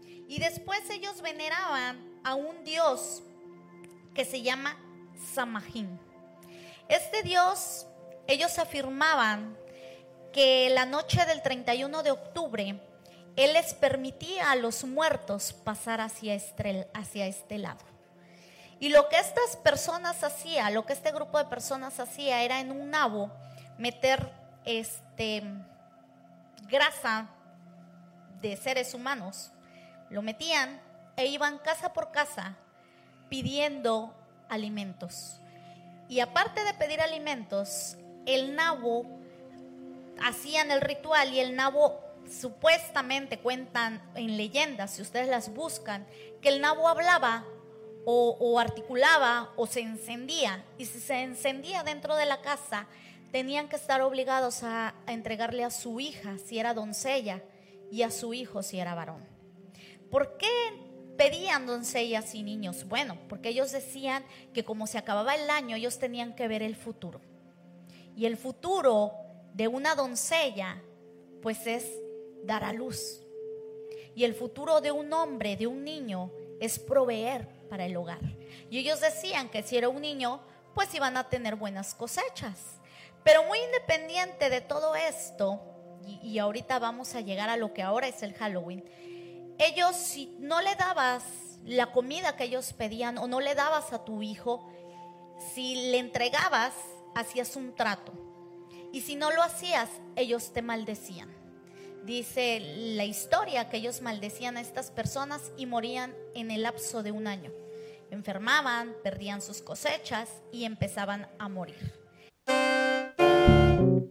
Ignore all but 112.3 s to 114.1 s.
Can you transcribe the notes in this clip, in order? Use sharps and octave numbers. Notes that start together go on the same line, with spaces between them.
C4 D4 C5
E2 D3 F4
D2 A2
C3 F#3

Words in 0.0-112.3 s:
Y después ellos veneraban a un dios que se llama Samajin. Este dios, ellos afirmaban que la noche del 31 de octubre, Él les permitía a los muertos pasar hacia este, hacia este lado. Y lo que estas personas hacían, lo que este grupo de personas hacía era en un nabo meter este, grasa de seres humanos. Lo metían e iban casa por casa pidiendo alimentos. Y aparte de pedir alimentos, el nabo hacían el ritual y el nabo supuestamente cuentan en leyendas, si ustedes las buscan, que el nabo hablaba o, articulaba o se encendía. Y si se encendía dentro de la casa, tenían que estar obligados a, entregarle a su hija si era doncella y a su hijo si era varón. ¿Por qué pedían doncellas y niños? Bueno, porque ellos decían que como se acababa el año, ellos tenían que ver el futuro. Y el futuro de una doncella, pues es dar a luz. Y el futuro de un hombre, de un niño, es proveer para el hogar. Y ellos decían que si era un niño, pues iban a tener buenas cosechas. Pero muy independiente de todo esto, y, ahorita vamos a llegar a lo que ahora es el Halloween, ellos si no le dabas la comida que ellos pedían o no le dabas a tu hijo, si le entregabas, hacías un trato. Y si no lo hacías, ellos te maldecían. Dice la historia que ellos maldecían a estas personas y morían en el lapso de un año. Enfermaban, perdían sus cosechas y empezaban a morir.